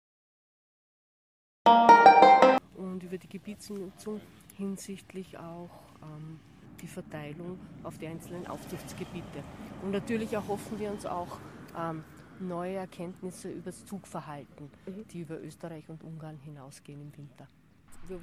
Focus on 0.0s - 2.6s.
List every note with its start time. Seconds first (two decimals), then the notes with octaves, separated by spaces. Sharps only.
1.66 A#3
1.89 A#4
2.06 G5
2.22 C5
2.42 C4